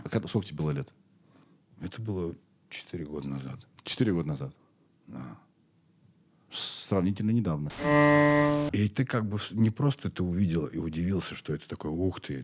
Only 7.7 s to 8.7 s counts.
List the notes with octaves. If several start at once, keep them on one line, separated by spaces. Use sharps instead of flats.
D3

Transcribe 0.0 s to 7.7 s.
А когда- сколько тебе было лет? Это было 4 года назад. Четыре года назад. Да. Сравнительно недавно.